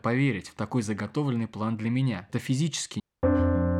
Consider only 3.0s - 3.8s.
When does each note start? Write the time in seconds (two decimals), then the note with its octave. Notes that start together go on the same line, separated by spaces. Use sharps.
3.23 F2 C4 D4
3.39 F2
3.55 F3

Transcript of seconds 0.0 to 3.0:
поверить, в такой заготовленный план для меня? Это физически